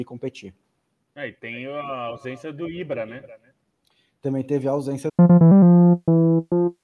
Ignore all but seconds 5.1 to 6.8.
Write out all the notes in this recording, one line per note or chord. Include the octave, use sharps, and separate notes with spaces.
F3
F3
E3
G3
F3
E3
F3